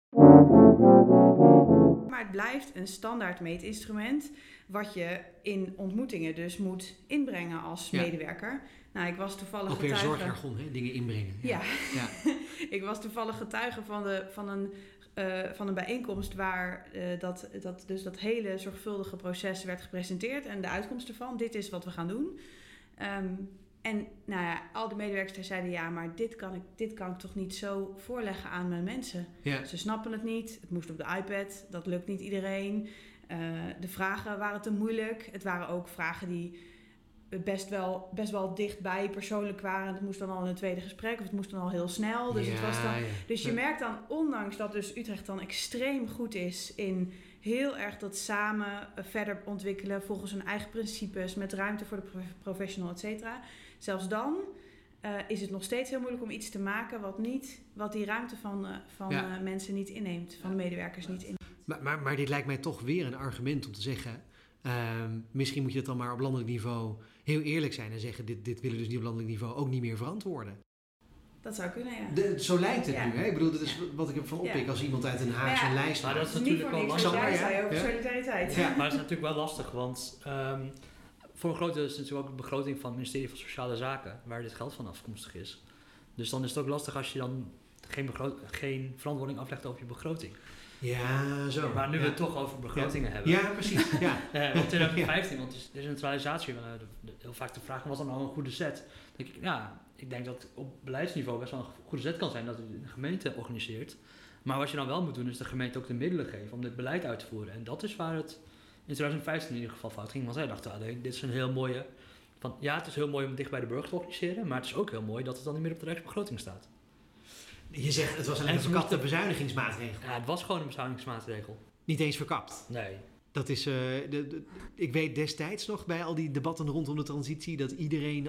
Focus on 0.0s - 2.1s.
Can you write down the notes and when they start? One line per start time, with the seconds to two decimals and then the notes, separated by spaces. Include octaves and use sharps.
0.16 F#2 D3 F#3 A#3 C#4
0.47 E2 C3 F3 A3 C#4
0.77 A#2 G3 C4
1.05 B2 F#3 A3 C#4 F#4
1.36 D3 F3 A#3 C#4 F#4
1.66 F2 C#3 E3 A3 C#4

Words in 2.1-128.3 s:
Maar het blijft een standaard meetinstrument. Wat je in ontmoetingen dus moet inbrengen als Ja. medewerker. Nou, ik was toevallig Ook weer getuige... zorgjargon, hè? dingen inbrengen. Ja. ja. Ik was toevallig getuige van, de, van, een, eh, van een bijeenkomst waar eh, dat, dat, dus dat hele zorgvuldige proces werd gepresenteerd en de uitkomst ervan. Dit is wat we gaan doen. Ehm, en nou ja, al de medewerkers zeiden ja, maar dit kan, ik, dit kan ik toch niet zo voorleggen aan mijn mensen. ja. Ze snappen het niet. Het moest op de iPad. Dat lukt niet iedereen. Eh, de vragen waren te moeilijk. Het waren ook vragen die best wel, best wel dichtbij persoonlijk waren. Het moest dan al in een tweede gesprek of het moest dan al heel snel. Dus, het was dan, ja. dus je merkt dan, ondanks dat dus Utrecht dan extreem goed is in heel erg dat samen eh, verder ontwikkelen volgens hun eigen principes, met ruimte voor de prof- professional, et cetera. Zelfs dan eh, is het nog steeds heel moeilijk om iets te maken wat, niet, wat die ruimte van, eh, van Ja. mensen niet inneemt, van de medewerkers niet inneemt. Maar, maar, maar dit lijkt mij toch weer een argument om te zeggen... ehm, misschien moet je het dan maar op landelijk niveau heel eerlijk zijn en zeggen... dit, dit willen we dus niet op landelijk niveau ook niet meer verantwoorden. Dat zou kunnen, ja. De, zo lijkt het Ja. nu. Hè? Ik bedoel, dat is wat ik ervan oppik Ja. als iemand uit Den Haag Ja. zo'n lijst Maar dat is natuurlijk wel lastig. ja? zei over Ja. solidariteit. Ja. Maar dat is natuurlijk wel lastig, want ehm, voor een groot deel is het natuurlijk ook de begroting van het ministerie van Sociale Zaken, waar dit geld van afkomstig is. Dus dan is het ook lastig als je dan geen, geen verantwoording aflegt over je begroting. Ja, zo. Maar nu ja. we het toch over begrotingen hebben. Ja, precies. Ja. Want 2015, want de decentralisatie, eh, de- de- heel vaak de vraag, was dan nou een goede set? Ik, ja, ik denk dat op beleidsniveau best wel een goede set kan zijn dat de gemeente organiseert. Maar wat je dan wel moet doen, is de gemeente ook de middelen geven om dit beleid uit te voeren. En dat is waar het in 2015 in ieder geval fout ging. Want zij dachten alleen, dit is een heel mooie... Van, ja, het is heel mooi om dicht bij de burger te organiseren, maar het is ook heel mooi dat het dan niet meer op de rijksbegroting staat. Je zegt, het was alleen En een verkapte moesten- bezuinigingsmaatregel. Ja, het was gewoon een bezuinigingsmaatregel. Niet eens verkapt. Nee. Dat is, eh, de, de- ik weet destijds nog bij al die debatten rondom de transitie dat iedereen,